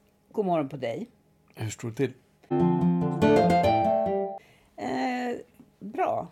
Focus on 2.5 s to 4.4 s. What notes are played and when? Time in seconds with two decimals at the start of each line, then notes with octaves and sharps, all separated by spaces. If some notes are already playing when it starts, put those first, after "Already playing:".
Already playing: D3 C4 F4
2.60 F3
2.81 F3
3.01 D3
3.22 A2 A3 D4
3.36 C5 F5
3.42 F3
3.50 C5 F5
3.63 A2 D5 G5
3.84 A3
4.06 G3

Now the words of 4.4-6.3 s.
Eh, bra.